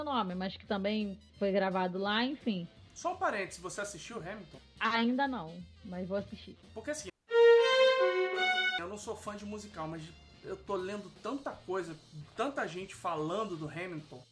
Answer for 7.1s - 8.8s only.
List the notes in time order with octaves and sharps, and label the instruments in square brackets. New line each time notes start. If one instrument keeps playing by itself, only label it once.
[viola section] A#4
C5
F#4
F#5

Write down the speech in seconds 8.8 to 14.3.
eu não sou fã de musical, mas eu tô lendo tanta coisa, tanta gente falando do Hamilton.